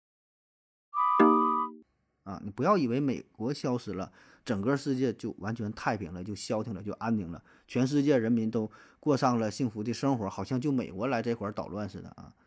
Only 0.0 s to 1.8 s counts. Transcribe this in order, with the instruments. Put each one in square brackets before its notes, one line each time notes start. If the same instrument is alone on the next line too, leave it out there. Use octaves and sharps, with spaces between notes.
[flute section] B5 D6 D#6
[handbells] A#3 D#4 G4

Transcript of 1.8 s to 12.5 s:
啊，你不要以为美国消失了，整个世界就完全太平了，就消停了，就安宁了，全世界人民都过上了幸福的生活，好像就美国来这块捣乱似的啊！